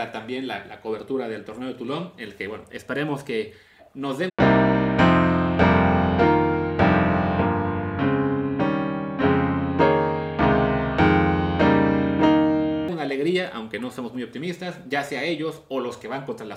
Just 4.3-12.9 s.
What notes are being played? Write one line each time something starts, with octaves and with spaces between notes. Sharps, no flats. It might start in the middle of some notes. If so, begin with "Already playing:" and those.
C2 C3 G3 A#3 D#4
F2 C3 F3 C4 D#4
G1 F2 C3 G3 A#3
D#3 A#3 F4 A#4
G1 F2 C3 D#3 G3
G1 G2 F3 A#3
C#3 G#3 C4
D#3 G3 C#4
F2 C#3 G#3 C4
D#3 A#3 D#4 G#4 C#5
C#2 C3 D#3 G#3 D#4
F2 D#3 G#3
C#3 G3 A#3 D#4
D#3 A#3 D#4